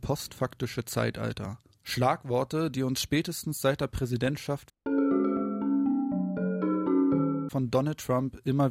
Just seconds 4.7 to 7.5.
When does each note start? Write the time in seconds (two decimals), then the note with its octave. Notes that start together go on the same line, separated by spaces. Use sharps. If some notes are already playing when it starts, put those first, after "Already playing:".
4.86 C#4 A4
4.98 G#4
5.11 G#3 F#4
5.24 G#4
5.36 G#3
5.62 C#4
5.86 B3
6.12 F#3
6.37 F#3 A4
6.62 D#4 G#4
6.86 C#4 F#4
7.12 D#3 G#4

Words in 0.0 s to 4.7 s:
postfaktische Zeitalter. Schlagworte, die uns spätestens seit der Präsidentschaft